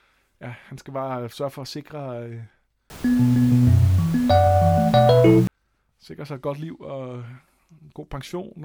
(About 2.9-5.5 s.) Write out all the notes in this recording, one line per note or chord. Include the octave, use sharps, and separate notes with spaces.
B3
B2
B3
B2
F#2
F#2
E3
B3
F#2 D5 F#5
F#2
E3
A3
B2 D5 F#5
B2 B4 E5
F#3 E4 A4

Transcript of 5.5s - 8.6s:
sikre sig et godt liv og en god pension.